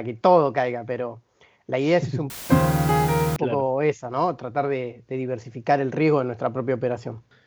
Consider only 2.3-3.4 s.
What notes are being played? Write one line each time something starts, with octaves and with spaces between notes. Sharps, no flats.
D#2 C#3 F3 C5
G#4
A#4